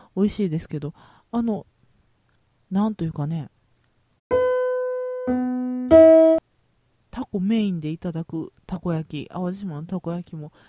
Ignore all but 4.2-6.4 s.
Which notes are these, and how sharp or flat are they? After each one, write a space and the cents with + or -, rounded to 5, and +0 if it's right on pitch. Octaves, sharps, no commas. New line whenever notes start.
B4 +35
B3 +30
E4 -40